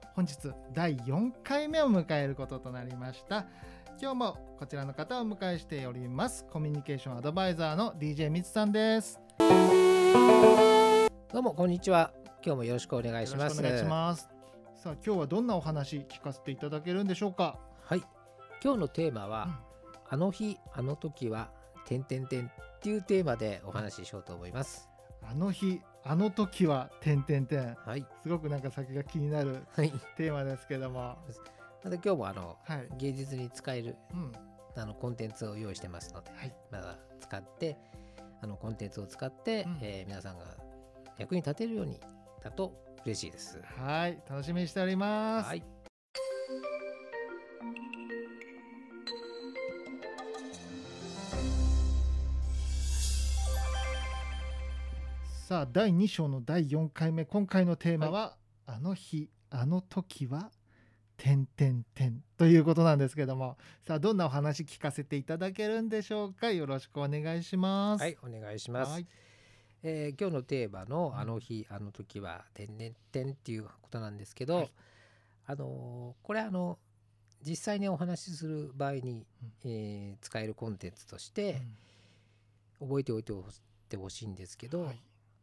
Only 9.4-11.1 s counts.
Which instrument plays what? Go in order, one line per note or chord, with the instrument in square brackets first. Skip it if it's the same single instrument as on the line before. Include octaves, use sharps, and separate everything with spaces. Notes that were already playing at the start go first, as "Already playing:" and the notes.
Already playing: [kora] A3 [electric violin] E4
[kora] F#3
[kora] F#3 [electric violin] F#4
[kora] B3
A3
A3
[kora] A3 [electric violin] A4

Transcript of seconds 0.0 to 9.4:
本日第4回目を迎えることとなりました。今日もこちらの方をお迎えしております。コミュニケーションアドバイザーの DJ ミツさんです。